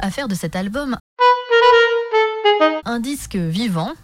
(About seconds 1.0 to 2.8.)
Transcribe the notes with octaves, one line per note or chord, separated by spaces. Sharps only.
B4
A#4
B4
A#4
A4
G#4
D#4